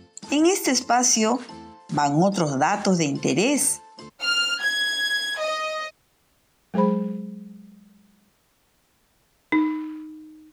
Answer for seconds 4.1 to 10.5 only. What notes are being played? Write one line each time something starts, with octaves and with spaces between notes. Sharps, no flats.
F6
G#6
D#5
F#3 G#3 G#4 C5 B5
D#4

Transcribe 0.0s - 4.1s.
En este espacio van otros datos de interés